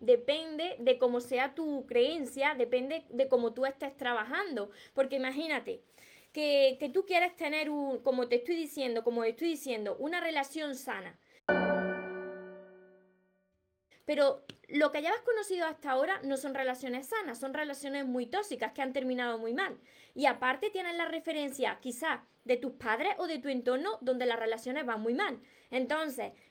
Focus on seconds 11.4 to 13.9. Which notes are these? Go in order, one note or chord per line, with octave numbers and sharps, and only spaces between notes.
F#3 D5 F#6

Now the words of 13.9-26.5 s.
Pero lo que hayas conocido hasta ahora no son relaciones sanas, son relaciones muy tóxicas que han terminado muy mal. Y aparte tienes la referencia quizás de tus padres o de tu entorno donde las relaciones van muy mal. Entonces,